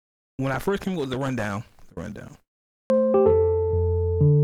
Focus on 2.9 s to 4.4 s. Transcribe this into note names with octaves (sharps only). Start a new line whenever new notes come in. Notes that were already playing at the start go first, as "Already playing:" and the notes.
Already playing: A3 C5
G4
F2 A4
F2
D3